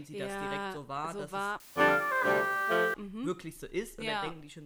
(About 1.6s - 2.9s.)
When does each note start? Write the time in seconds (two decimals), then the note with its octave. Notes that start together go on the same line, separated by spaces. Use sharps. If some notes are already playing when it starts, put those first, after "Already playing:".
1.77 F2 D3 G3 D4 D5
1.88 F5
2.00 D5
2.11 C5
2.23 D2 C3 G3 D4 G4
2.69 F3 A3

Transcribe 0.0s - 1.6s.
sie das Ja, direkt so wahr, so dass wahr,